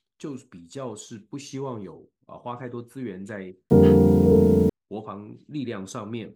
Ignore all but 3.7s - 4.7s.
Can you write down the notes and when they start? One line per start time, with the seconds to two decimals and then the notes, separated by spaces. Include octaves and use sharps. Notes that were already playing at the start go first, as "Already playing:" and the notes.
3.71 F2 D3 G3 A#3 A#4
4.26 A#4
4.31 A3 A4